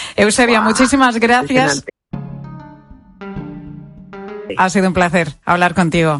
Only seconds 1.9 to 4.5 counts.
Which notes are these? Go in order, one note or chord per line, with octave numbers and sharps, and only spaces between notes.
C#3 F3 G#3 E4
E4
D#4
D4
C4
F#3
G3
D3 F3 G#3 A#3 D4
G#3
F#3
G3
G#3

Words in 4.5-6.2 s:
Ha sido un placer hablar contigo.